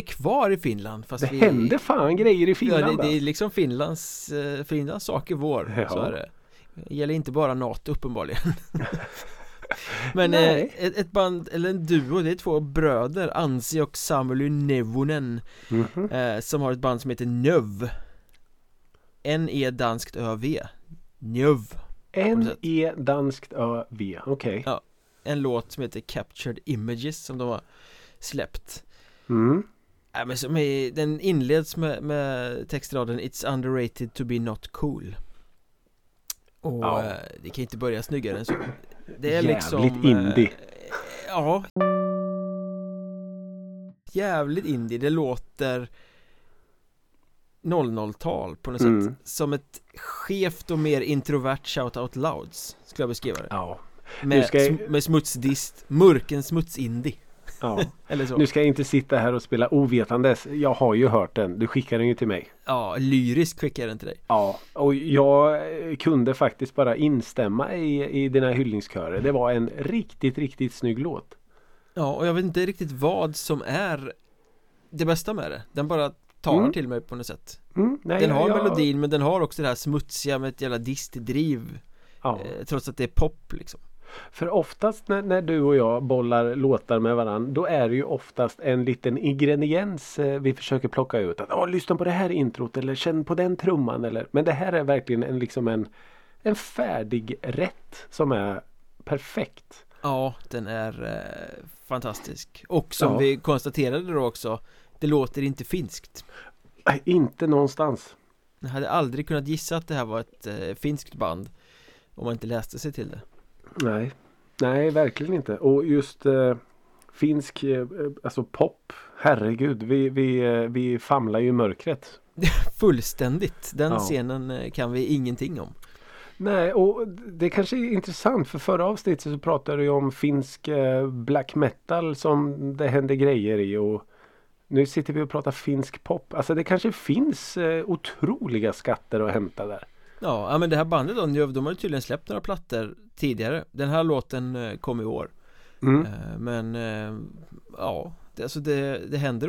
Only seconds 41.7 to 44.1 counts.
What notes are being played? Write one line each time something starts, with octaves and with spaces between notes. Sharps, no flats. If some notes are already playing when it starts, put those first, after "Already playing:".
F#3 D5